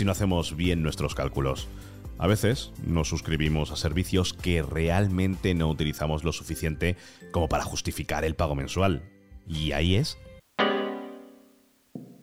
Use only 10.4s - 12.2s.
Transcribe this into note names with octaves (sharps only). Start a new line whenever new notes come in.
G#3 B3 C#4 G4 D5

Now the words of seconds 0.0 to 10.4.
no hacemos bien nuestros cálculos. A veces nos suscribimos a servicios que realmente no utilizamos lo suficiente como para justificar el pago mensual. Y ahí es